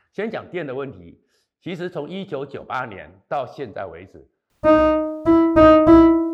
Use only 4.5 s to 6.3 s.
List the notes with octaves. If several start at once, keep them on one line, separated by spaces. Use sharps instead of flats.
D#4
E4
D#4
E4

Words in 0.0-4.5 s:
先讲电的问题，其实从一九九八年到现在为止，